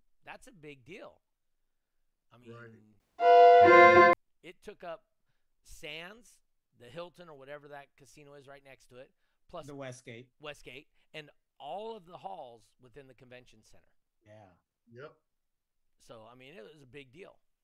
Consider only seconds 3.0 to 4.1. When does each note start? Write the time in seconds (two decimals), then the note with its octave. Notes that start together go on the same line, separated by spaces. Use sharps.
3.20 B4 F5
3.63 F4 C5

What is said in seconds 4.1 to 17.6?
it took up Sands, the Hilton, or whatever that casino is right next to it, plus The Westgate. Westgate, and all of the halls within the convention center. Yeah. Yep. So I mean, it was a big deal.